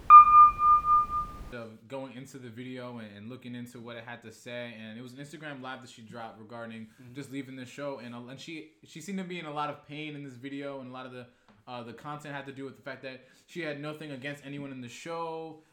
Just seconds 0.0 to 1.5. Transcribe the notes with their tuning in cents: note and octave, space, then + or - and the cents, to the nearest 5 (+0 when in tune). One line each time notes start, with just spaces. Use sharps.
D6 +45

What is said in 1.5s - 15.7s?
of going into the video and, and looking into what it had to say, and it was an Instagram live that she dropped regarding just leaving the show, and and she she seemed to be in a lot of pain in this video, and a lot of the uh, the content had to do with the fact that she had nothing against anyone in the show.